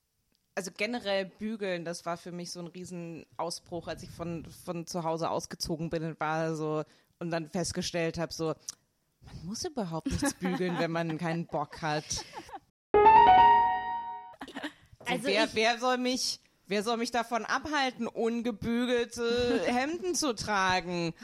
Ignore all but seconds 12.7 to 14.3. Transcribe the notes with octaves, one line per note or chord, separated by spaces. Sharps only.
G#4
A5
A#5
F#5
A#5